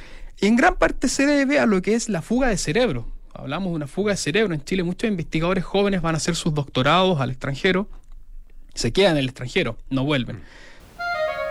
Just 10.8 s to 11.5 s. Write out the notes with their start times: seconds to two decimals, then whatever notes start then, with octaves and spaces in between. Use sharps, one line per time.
11.00 F5
11.14 D#5
11.28 C#5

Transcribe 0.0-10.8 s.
Y en gran parte se debe a lo que es la fuga de cerebro. Hablamos de una fuga de cerebro. En Chile muchos investigadores jóvenes van a hacer sus doctorados al extranjero, se quedan en el extranjero, no vuelven.